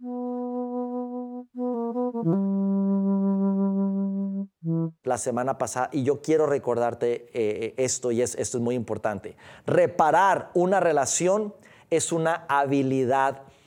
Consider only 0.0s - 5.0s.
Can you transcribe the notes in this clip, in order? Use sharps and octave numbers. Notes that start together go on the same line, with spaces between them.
B3
B3
A#3
B3
A#3
E3
G3
E3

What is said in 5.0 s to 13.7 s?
la semana pasada y yo quiero recordarte eh, esto y es, esto es muy importante. Reparar una relación es una habilidad